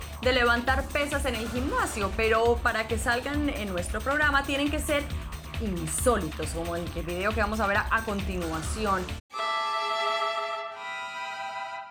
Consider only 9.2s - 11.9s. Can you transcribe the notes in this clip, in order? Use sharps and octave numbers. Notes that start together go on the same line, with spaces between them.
G#4 E5 A5 D6
E5 G5 B5 D#6 F6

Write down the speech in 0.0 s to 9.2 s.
de levantar pesas en el gimnasio, pero para que salgan en nuestro programa tienen que ser insólitos, como el video que vamos a ver a, a continuación.